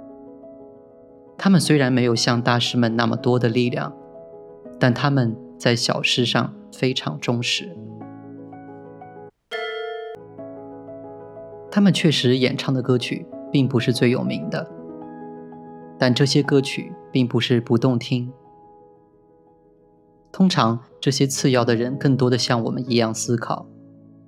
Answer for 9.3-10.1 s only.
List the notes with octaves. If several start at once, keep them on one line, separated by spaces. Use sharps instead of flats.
A4 A#4 E5 F5 A6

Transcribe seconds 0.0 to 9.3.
他们虽然没有像大师们那么多的力量，但他们在小事上非常忠实。